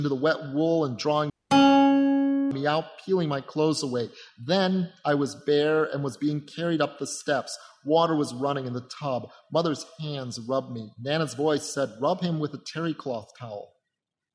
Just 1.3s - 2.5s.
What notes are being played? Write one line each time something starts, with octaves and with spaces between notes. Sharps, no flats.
C#4